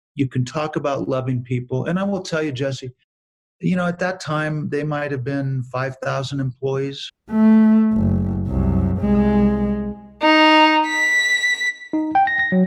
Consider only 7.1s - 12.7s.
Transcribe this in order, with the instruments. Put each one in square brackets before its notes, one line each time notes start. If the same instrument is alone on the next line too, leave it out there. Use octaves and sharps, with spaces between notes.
[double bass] A3
F#1
C2 F#2
C2 G#3
[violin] D#4
B6
[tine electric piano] D#4
G5
A#6
A#6
F#3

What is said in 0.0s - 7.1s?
you can talk about loving people. And I will tell you, Jesse, you know, at that time, they might have been 5,000 employees.